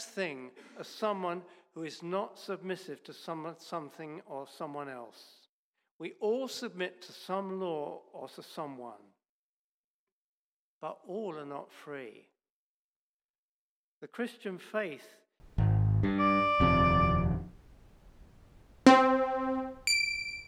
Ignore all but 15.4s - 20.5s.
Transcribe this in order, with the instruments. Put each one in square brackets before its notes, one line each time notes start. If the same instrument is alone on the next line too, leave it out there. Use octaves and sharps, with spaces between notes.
[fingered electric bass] G#1
G2
[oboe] D5
[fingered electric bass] D#1 F2 C3
[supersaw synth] C4
D7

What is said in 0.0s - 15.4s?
thing as someone who is not submissive to someone, something or someone else. We all submit to some law or to someone, but all are not free. The Christian faith